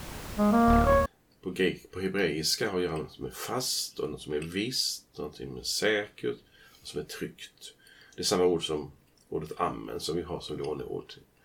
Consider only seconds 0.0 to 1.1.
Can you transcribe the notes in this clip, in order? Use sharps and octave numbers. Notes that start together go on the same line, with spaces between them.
G#3
A#3
D1
C#5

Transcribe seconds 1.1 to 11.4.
på, på hebreiska har att göra med något som är fast och något som är visst, något som är säkert och som är tryggt. Det är samma ord som ordet amen som vi har som låneord